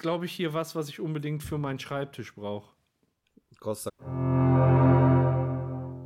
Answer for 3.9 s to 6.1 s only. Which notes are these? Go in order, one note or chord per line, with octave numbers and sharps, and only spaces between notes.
F2 C3